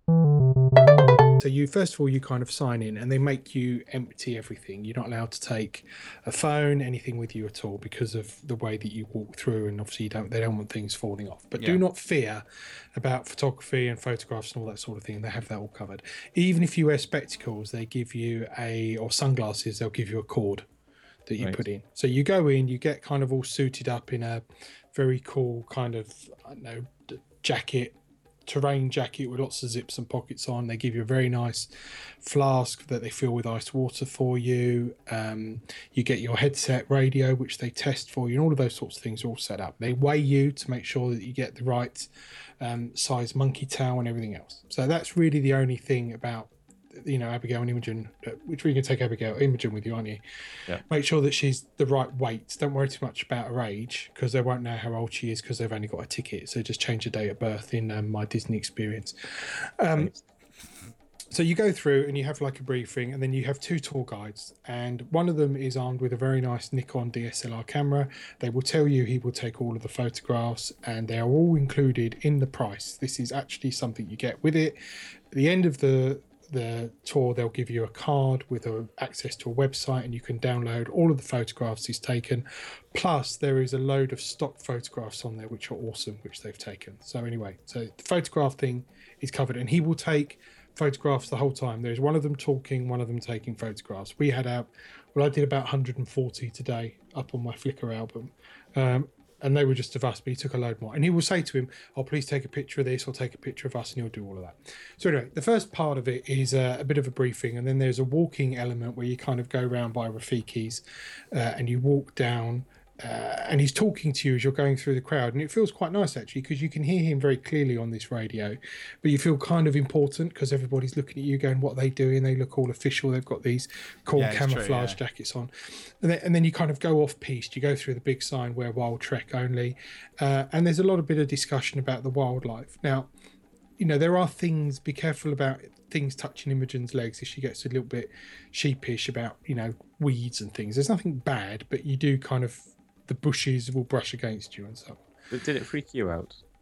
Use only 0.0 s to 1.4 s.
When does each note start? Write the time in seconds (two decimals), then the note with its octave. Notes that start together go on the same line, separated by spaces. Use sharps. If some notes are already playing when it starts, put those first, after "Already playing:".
0.08 E3
0.24 D3
0.40 C3
0.56 C3
0.72 C3 E5
0.87 D3 D5
0.98 C5
1.04 C3 B4
1.19 C3 A4